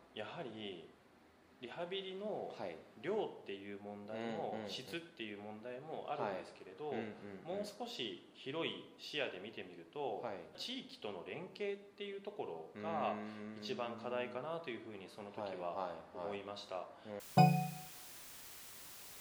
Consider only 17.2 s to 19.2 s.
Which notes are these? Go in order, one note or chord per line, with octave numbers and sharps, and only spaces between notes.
D3 F3 F#5 D#7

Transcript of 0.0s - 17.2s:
やはりリハビリの量っていう問題も質っていう問題もあるんですけれどもう少し広い視野で見てみると地域との連携っていうところが一番課題かなというふうにその時は思いました。